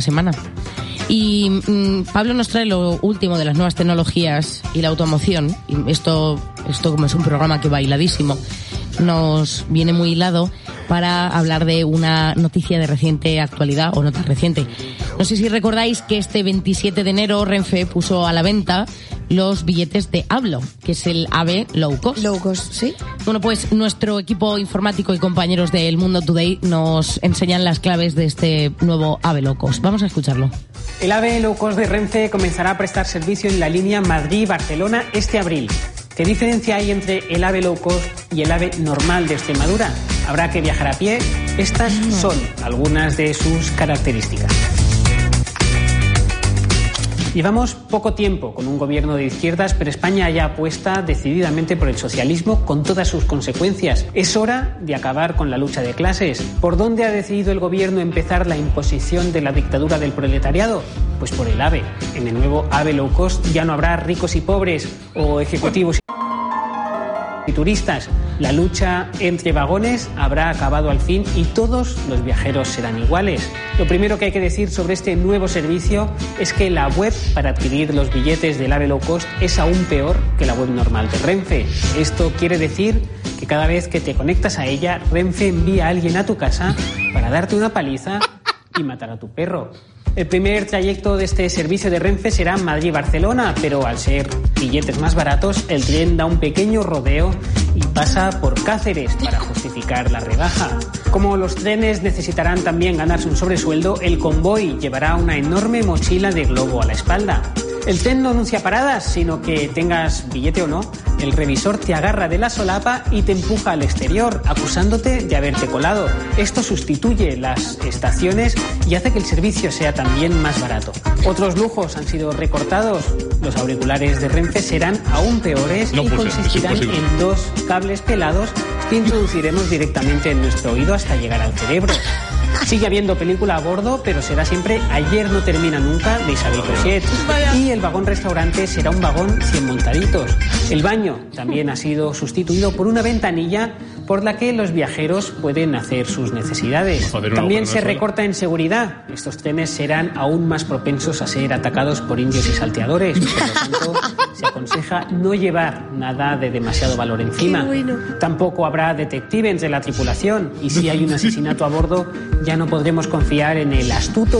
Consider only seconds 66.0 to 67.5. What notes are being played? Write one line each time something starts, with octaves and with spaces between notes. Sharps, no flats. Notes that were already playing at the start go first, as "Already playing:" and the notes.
A#3 C6
C6
B5
A#3 A5
G#5
D#5
G3 E5
F5